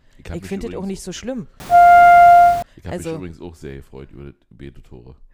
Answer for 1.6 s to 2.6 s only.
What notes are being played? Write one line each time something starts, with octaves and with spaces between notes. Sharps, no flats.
F5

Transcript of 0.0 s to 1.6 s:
Ich Ich, finde das auch nicht so schlimm.